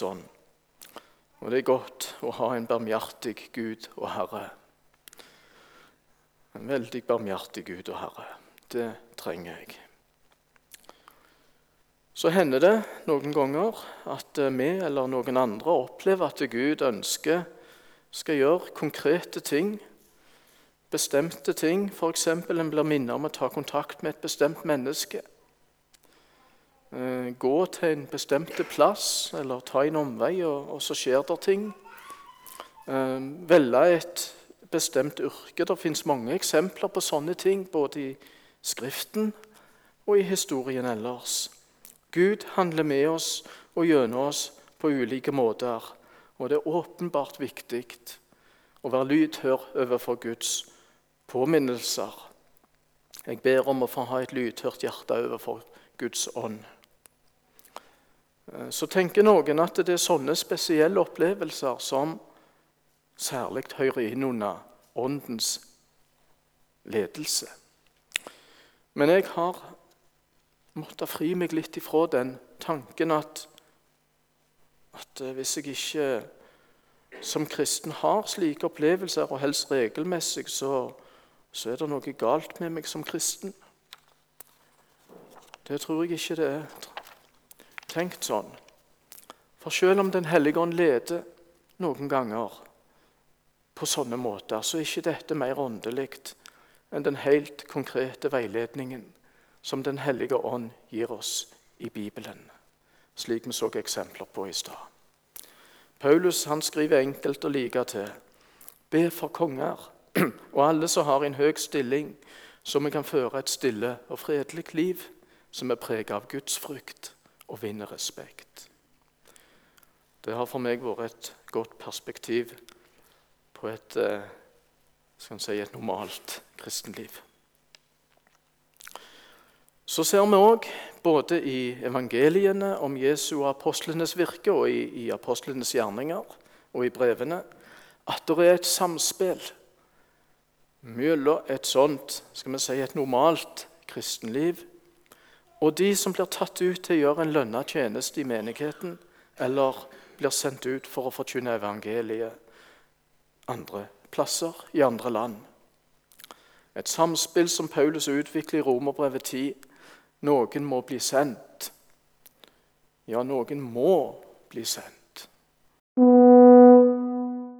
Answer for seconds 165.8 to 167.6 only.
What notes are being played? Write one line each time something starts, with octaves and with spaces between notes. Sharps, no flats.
B3